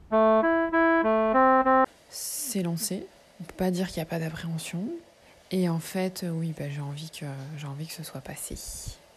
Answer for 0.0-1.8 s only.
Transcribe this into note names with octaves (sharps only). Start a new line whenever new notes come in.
A3
E4
E4
A3
C4
C4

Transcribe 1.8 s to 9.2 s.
s'est lancé. On peut pas dire qu'il n'y a pas d'appréhension. Et en fait, oui, bah, j'ai envie j'ai envie que ce soit passé